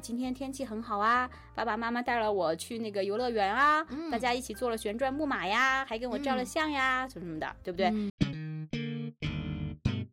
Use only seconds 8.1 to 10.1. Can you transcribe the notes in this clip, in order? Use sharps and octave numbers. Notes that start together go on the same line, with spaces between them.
C#3 G3 C#4
D#3
D3 A#3
G1 D#2 D3
G2 B2 A3